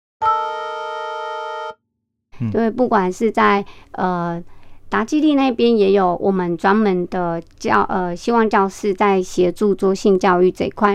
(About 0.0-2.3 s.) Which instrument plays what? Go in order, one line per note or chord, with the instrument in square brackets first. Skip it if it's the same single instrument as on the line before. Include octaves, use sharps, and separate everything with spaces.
[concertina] A4 A#4 D#5 [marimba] A5 E6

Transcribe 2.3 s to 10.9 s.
对，不管是在呃。达基地那边也有我们专门的教呃希望教室在协助做性教育这一块。